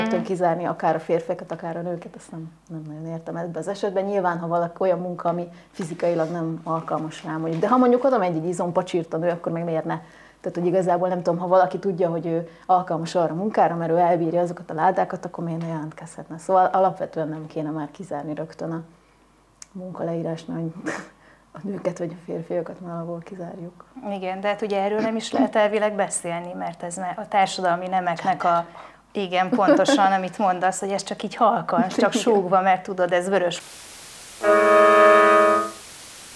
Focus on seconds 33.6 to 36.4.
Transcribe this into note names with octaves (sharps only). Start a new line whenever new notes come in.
A2 G#3 D#5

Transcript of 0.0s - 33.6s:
rögtön kizárni akár a férfiakat, akár a nőket, azt nem, nem nagyon értem ebben az esetben. Nyilván, ha valaki olyan munka, ami fizikailag nem alkalmas rá, mondjuk. De ha mondjuk oda megy egy izompacsírt a nő, akkor meg miért ne? Tehát, hogy igazából nem tudom, ha valaki tudja, hogy ő alkalmas arra a munkára, mert ő elbírja azokat a ládákat, akkor miért ne jelentkezhetne. Szóval alapvetően nem kéne már kizárni rögtön a munkaleírásnál, a nőket vagy a férfiakat valahol kizárjuk. Igen, de hát ugye erről nem is lehet elvileg beszélni, mert ez a társadalmi nemeknek a, igen, pontosan, amit mondasz, hogy ez csak így halkan, csak súgva, mert tudod, ez vörös